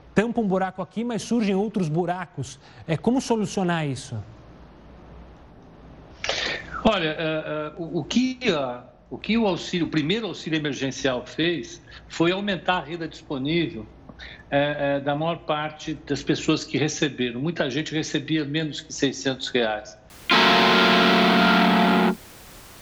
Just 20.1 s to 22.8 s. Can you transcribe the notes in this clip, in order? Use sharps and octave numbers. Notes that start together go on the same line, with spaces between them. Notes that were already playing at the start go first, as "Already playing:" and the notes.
F#3 A3 A#3 C#4 F4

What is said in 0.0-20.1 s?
tampa um buraco aqui, mas surgem outros buracos. É como solucionar isso? Olha, uh, uh, o, que, uh, o que o auxílio, o primeiro auxílio emergencial fez foi aumentar a renda disponível eh, eh, da maior parte das pessoas que receberam. Muita gente recebia menos que 600 reais.